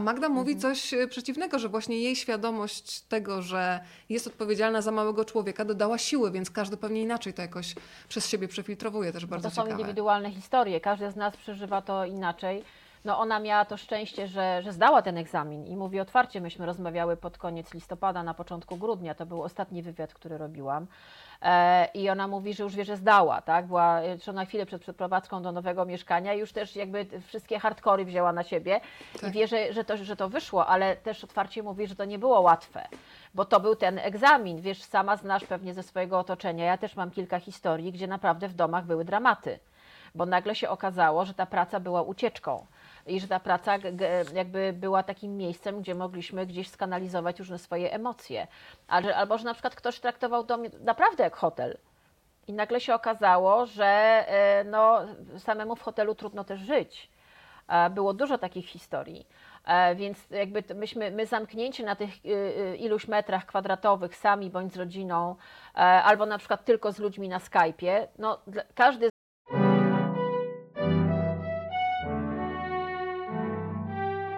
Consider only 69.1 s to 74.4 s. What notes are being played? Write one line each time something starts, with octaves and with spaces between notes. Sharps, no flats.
C#3 E3 G3 B3 B4
B4
F#2 E3 G3 B3 D5
E5
E5
F#5
E2 D3 A3
F#4
G2 E3 A3
G4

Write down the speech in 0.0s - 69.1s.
Magda mówi coś y, przeciwnego, że właśnie jej świadomość tego, że jest odpowiedzialna za małego człowieka, dodała siły, więc każdy pewnie inaczej to jakoś przez siebie przefiltrowuje, też bardzo to są ciekawe. indywidualne historie, każdy z nas przeżywa to inaczej. No ona miała to szczęście, że, że zdała ten egzamin i mówi otwarcie, myśmy rozmawiały pod koniec listopada, na początku grudnia, to był ostatni wywiad, który robiłam. E, i ona mówi, że już wie, że zdała, tak, była jeszcze na chwilę przed przeprowadzką do nowego mieszkania i już też jakby wszystkie hardkory wzięła na siebie Tak. i wie, że, że, to, że to wyszło, ale też otwarcie mówi, że to nie było łatwe, bo to był ten egzamin, wiesz, sama znasz pewnie ze swojego otoczenia, ja też mam kilka historii, gdzie naprawdę w domach były dramaty bo nagle się okazało, że ta praca była ucieczką i że ta praca jakby była takim miejscem, gdzie mogliśmy gdzieś skanalizować różne swoje emocje. Albo że na przykład ktoś traktował dom naprawdę jak hotel. I nagle się okazało, że e, no, samemu w hotelu trudno też żyć. Było dużo takich historii. E, Więc jakby myśmy, my zamknięci na tych y, y, iluś metrach kwadratowych sami bądź z rodziną, e, albo na przykład tylko z ludźmi na Skype'ie, no każdy